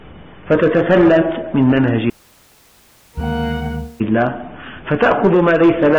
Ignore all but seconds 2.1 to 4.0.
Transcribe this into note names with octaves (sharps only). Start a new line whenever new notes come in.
D2 D#3 G#3 A#3 F#5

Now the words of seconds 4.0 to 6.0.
الله. فتأخذ ما ليس